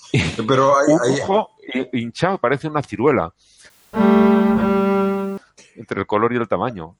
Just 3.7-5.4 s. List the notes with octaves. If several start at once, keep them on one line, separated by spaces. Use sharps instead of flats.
G3 A3
G3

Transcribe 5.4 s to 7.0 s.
entre el color y el tamaño.